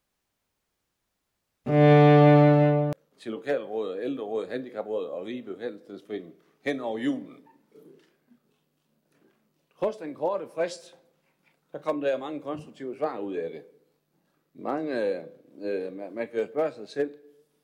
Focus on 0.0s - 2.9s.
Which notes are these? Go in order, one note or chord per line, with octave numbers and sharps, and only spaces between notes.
D3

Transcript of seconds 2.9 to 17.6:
til Lokalrådet, Ældrerådet, Handicaprådet og Ribe Fællesstedsforening hen over julen. Trods den korte frist, der kom der mange konstruktive svar ud af det. Mange, øh, man, man kan jo spørge sig selv,